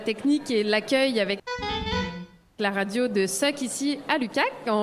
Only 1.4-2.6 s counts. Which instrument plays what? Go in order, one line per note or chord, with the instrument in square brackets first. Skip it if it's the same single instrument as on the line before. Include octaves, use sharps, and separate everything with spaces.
[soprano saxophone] B4
[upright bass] C#4
[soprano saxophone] G#4
[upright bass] B3 [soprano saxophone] A4
[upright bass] G#3
[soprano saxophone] A4
[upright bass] F#3 [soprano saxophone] B4
[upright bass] F3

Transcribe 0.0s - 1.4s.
technique et l'accueil avec